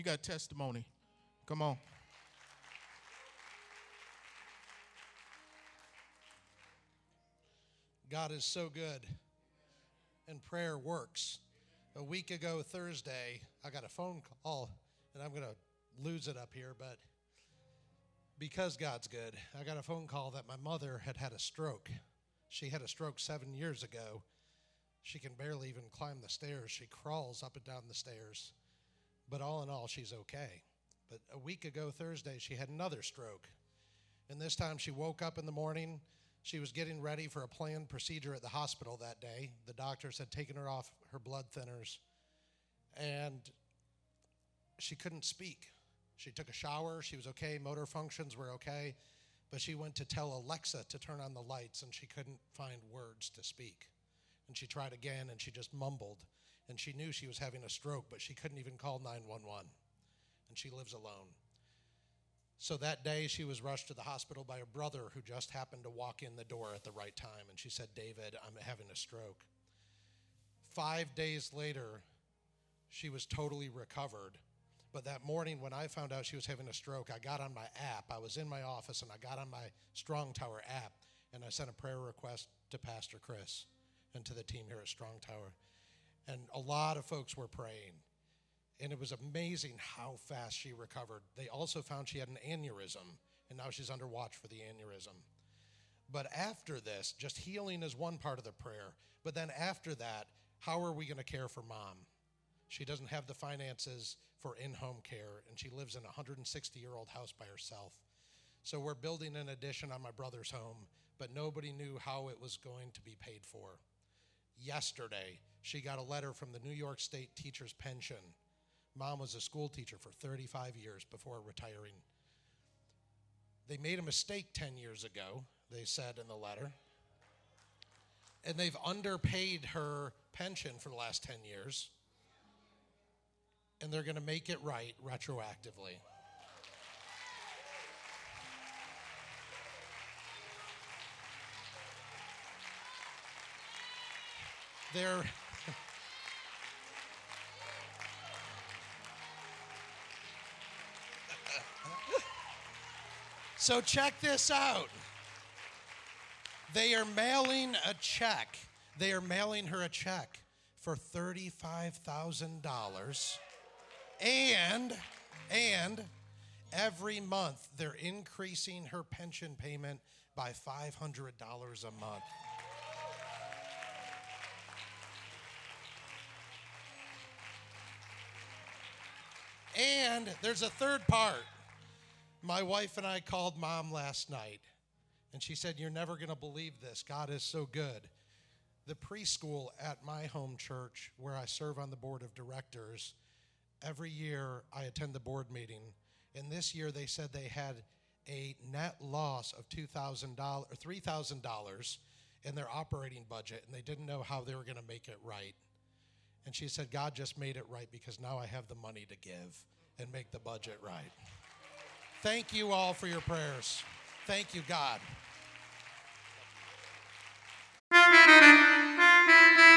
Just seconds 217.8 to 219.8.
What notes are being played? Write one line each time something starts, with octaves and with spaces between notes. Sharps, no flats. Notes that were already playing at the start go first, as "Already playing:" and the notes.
F4
E4
D#4
D4
F4
E4
E4